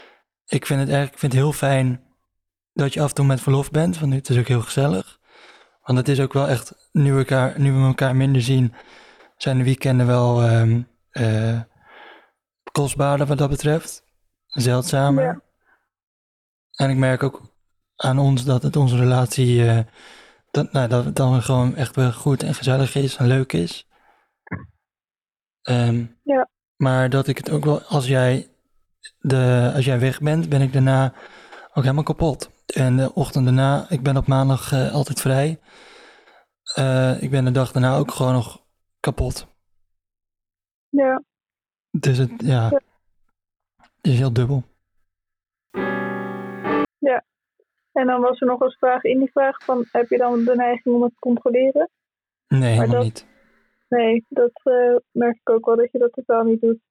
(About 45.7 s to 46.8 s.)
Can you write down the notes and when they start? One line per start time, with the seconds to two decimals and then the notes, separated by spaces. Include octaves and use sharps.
45.74 B2 G3 C#4
46.64 E3 G3 D4 A4